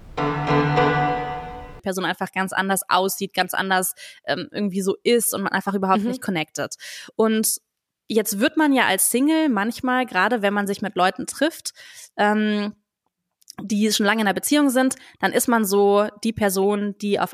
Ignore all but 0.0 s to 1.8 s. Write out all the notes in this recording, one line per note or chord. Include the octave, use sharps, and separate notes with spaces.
E2 D3 B3
E2 D3 B3
E2 D3 B3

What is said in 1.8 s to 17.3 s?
Person einfach ganz anders aussieht, ganz anders ähm, irgendwie so ist und man einfach überhaupt Mhm. nicht connected. Und jetzt wird man ja als Single manchmal, gerade wenn man sich mit Leuten trifft, ähm, die schon lange in einer Beziehung sind, dann ist man so die Person, die auf